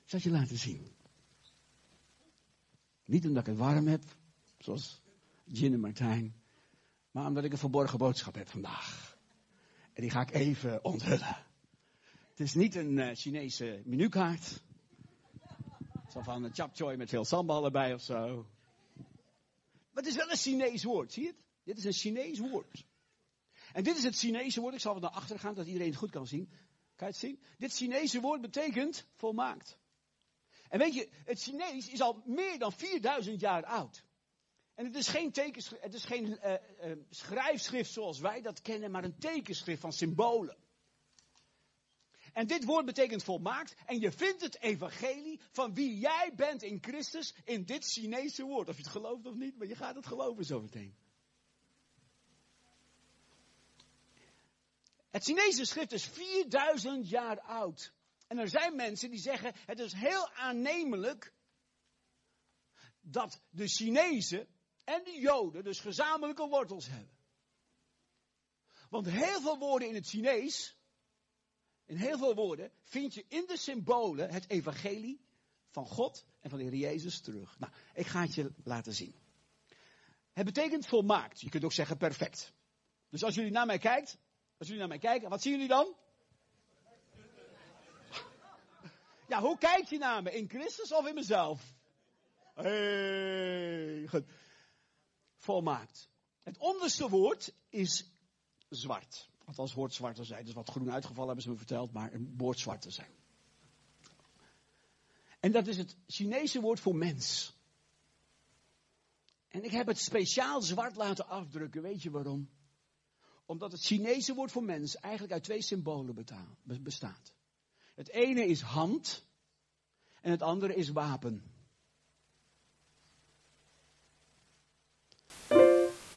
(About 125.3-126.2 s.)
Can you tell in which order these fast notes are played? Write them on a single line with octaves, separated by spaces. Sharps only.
D5 F4 C5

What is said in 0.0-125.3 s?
Ik zal je laten zien. Niet omdat ik het warm heb, zoals Jin en Martijn, maar omdat ik een verborgen boodschap heb vandaag. En die ga ik even onthullen. Het is niet een uh, Chinese menukaart. Zo van een chapchoy met veel sambal erbij of zo. Maar het is wel een Chinees woord, zie je het? Dit is een Chinees woord. En dit is het Chinese woord, ik zal wat naar achter gaan, dat iedereen het goed kan zien. Kan je het zien? Dit Chinese woord betekent volmaakt. En weet je, het Chinees is al meer dan 4000 jaar oud. En het is geen, tekenschrift, het is geen uh, uh, schrijfschrift zoals wij dat kennen, maar een tekenschrift van symbolen. En dit woord betekent volmaakt. En je vindt het evangelie van wie jij bent in Christus in dit Chinese woord. Of je het gelooft of niet, maar je gaat het geloven zo meteen. Het Chinese schrift is 4000 jaar oud. En er zijn mensen die zeggen, het is heel aannemelijk dat de Chinezen en de Joden dus gezamenlijke wortels hebben. Want heel veel woorden in het Chinees, in heel veel woorden, vind je in de symbolen het evangelie van God en van de Heer Jezus terug. Nou, ik ga het je laten zien. Het betekent volmaakt. Je kunt ook zeggen perfect. Dus als jullie naar mij kijkt, als jullie naar mij kijken, wat zien jullie dan? Ja, hoe kijk je naar me? In Christus of in mezelf? Hey, goed. Volmaakt. Het onderste woord is zwart. Althans, hoort zwart te zijn. Dus wat groen uitgevallen hebben ze me verteld, maar een woord zwart te zijn. En dat is het Chinese woord voor mens. En ik heb het speciaal zwart laten afdrukken. Weet je waarom? Omdat het Chinese woord voor mens eigenlijk uit twee symbolen bestaat. Het ene is hand en het andere is wapen.